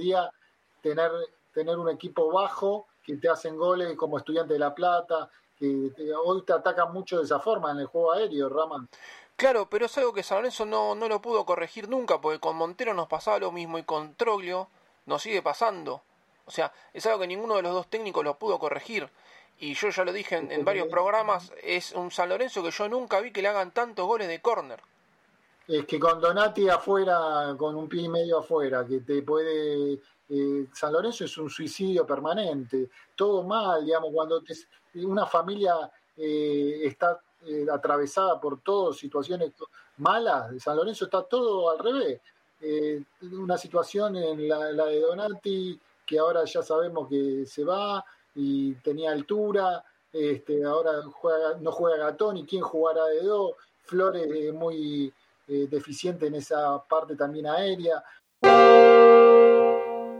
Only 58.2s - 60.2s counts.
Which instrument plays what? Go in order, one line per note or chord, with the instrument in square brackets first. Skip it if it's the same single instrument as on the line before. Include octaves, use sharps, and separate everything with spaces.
[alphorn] A#3 [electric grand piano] G4 C5 F5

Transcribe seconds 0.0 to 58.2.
día, tener, tener un equipo bajo que te hacen goles como estudiante de La Plata, que hoy te atacan mucho de esa forma en el juego aéreo, Raman. Claro, pero es algo que San Lorenzo no, no lo pudo corregir nunca, porque con Montero nos pasaba lo mismo y con Troglio nos sigue pasando. O sea, es algo que ninguno de los dos técnicos lo pudo corregir. Y yo ya lo dije en, en varios programas, es un San Lorenzo que yo nunca vi que le hagan tantos goles de córner. Es que con Donati afuera, con un pie y medio afuera, que te puede eh, San Lorenzo es un suicidio permanente, todo mal, digamos, cuando una familia eh, está eh, atravesada por todas situaciones malas, San Lorenzo está todo al revés. una situación en la, de Donati, que ahora ya sabemos que se va y tenía altura, este, ahora no juega Gatón y quién jugará de dos, Flores muy deficiente en esa parte también aérea.